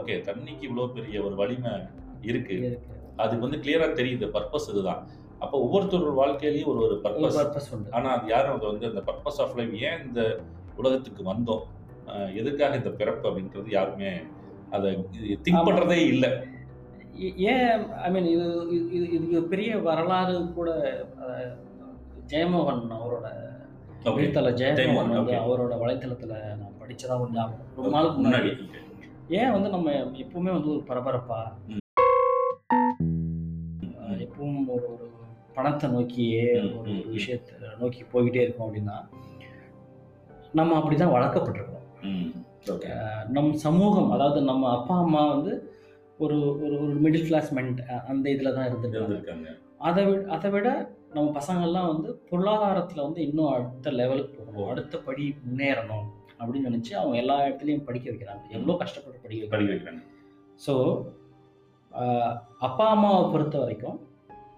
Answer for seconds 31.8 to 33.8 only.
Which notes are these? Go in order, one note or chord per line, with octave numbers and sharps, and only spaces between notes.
B4 C5 C6 C#6
B3 A5 A#5
E2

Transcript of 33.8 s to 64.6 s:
எப்பவும் ஒரு ஒரு பணத்தை நோக்கியே ஒரு. விஷயத்தை நோக்கி போய்கிட்டே இருக்கோம் அப்படின்னா நம்ம அப்படிதான் வளர்க்கப்பட்டிருக்கோம். நம் சமூகம் அதாவது நம்ம அப்பா அம்மா வந்து ஒரு ஒரு ஒரு மிடில் கிளாஸ் மென்ட் அந்த இதில் தான் இருந்துருக்காங்க. அதை விட அதை விட நம்ம பசங்கள்லாம் வந்து பொருளாதாரத்தில் வந்து இன்னும் அடுத்த லெவலுக்கு. போகணும் அடுத்த படி முன்னேறணும் அப்படின்னு நினச்சி அவங்க எல்லா இடத்துலையும் படிக்க வைக்கிறாங்க. எவ்வளோ கஷ்டப்பட்டு படிக்க படிக்க வைக்கிறாங்க. ஸோ அப்பா அம்மாவை பொறுத்த வரைக்கும்